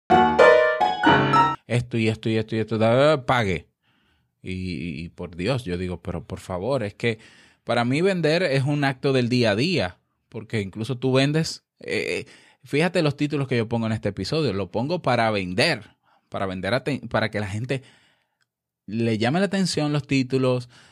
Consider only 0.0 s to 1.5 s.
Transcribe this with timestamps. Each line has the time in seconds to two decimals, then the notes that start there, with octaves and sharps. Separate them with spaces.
0.10 D#2 F#4 F#5
0.39 A#4 B4 D5 D#5 C6
0.80 F#5 G#5
1.03 G#1 C#3 A#5 F#6
1.33 A#5 E6